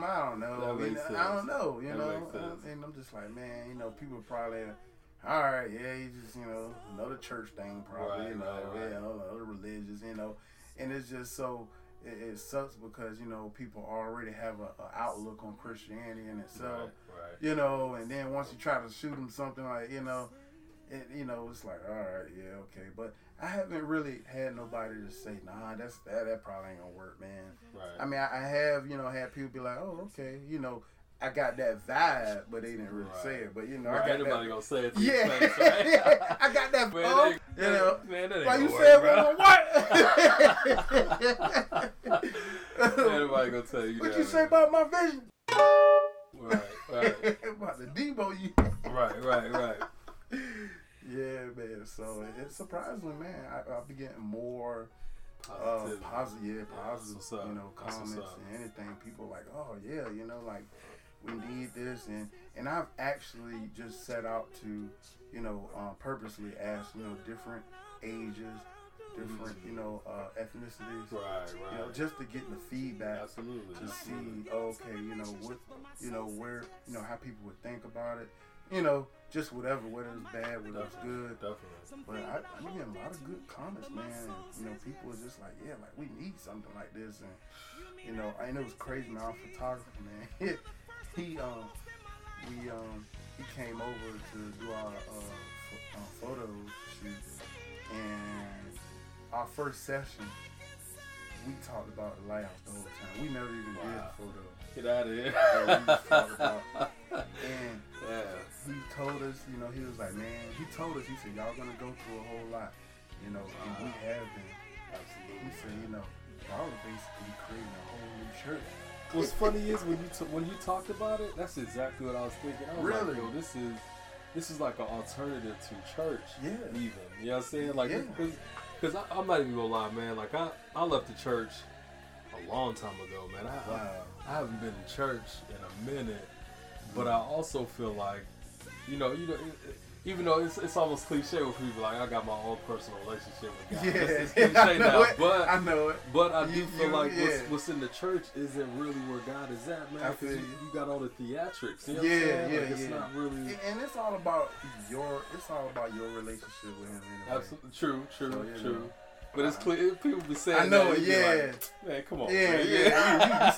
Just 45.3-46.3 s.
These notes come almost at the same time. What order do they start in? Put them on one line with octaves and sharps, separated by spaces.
A#4 B4 G#4 D5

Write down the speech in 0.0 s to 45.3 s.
I don't know. That You makes know, I don't know. You That know, and I'm just like, man, you know, people probably, all right, yeah, you just, you know, another church thing, probably, Right, you know, yeah, all the other religious, you know, and it's just so, it, it sucks because you know people already have a, a outlook on Christianity in itself. Right, right. You know, and then once you try to shoot them something like you know, it you know it's like all right, yeah, okay. But I haven't really had nobody to say, nah, that's that that probably ain't gonna work, man. Right. I mean, I, I have you know had people be like, oh, okay, you know. I got that vibe, but they didn't really Right. say it. But you know, Right, I got nobody that, gonna say it yeah, face, right? yeah, I got that. Man, oh, that- you know, man, that ain't like you gonna said, work, well, what? Ain't nobody gonna tell you what that. you say about my vision?